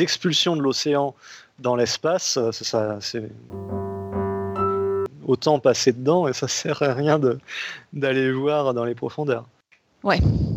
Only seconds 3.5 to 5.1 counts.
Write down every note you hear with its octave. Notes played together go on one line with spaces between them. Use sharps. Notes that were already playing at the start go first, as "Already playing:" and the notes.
Already playing: G2 F3
G2
G2
G3 E6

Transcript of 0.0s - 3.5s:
expulsions de l'océan dans l'espace, ça, c'est